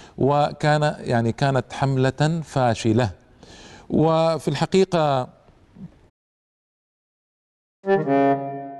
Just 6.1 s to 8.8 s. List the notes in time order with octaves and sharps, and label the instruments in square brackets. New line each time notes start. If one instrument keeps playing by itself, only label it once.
[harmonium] G3
D#3
C#3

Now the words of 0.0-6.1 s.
وكان يعني كانت حملة فاشلة. وفي الحقيقة